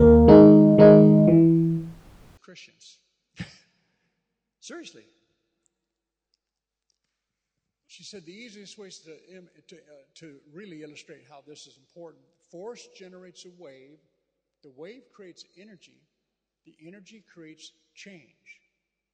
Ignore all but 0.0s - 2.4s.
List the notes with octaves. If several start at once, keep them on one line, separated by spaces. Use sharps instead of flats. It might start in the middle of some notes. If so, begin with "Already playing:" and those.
Already playing: D#2 A#3 A#4
D#3 G#3 D#4
D#3 G#3 D#4
E3